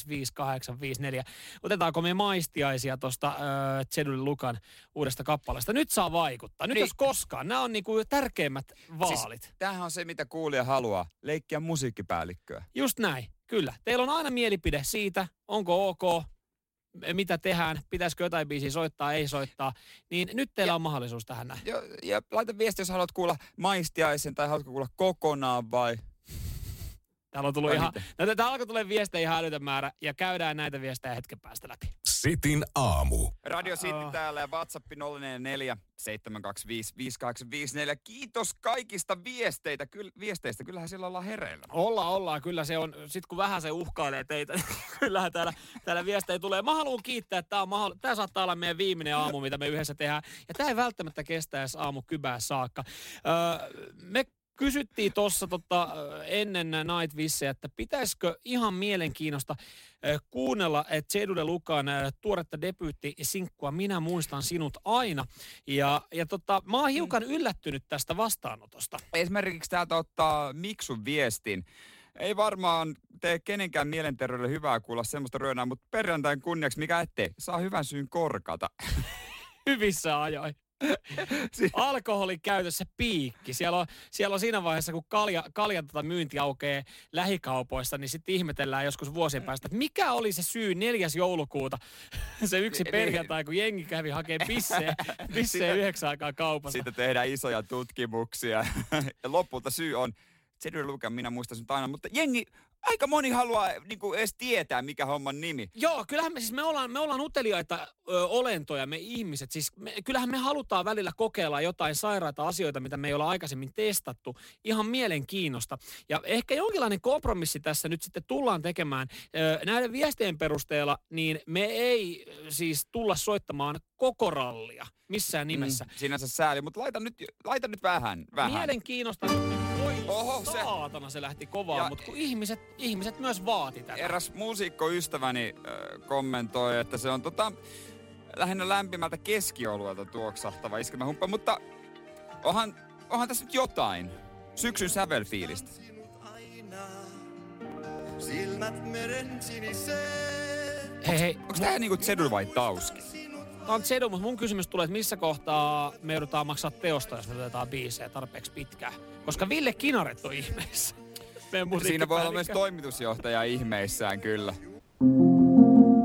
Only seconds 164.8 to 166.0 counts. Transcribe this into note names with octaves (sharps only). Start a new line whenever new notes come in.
C3
F3
C3
A#3
A#3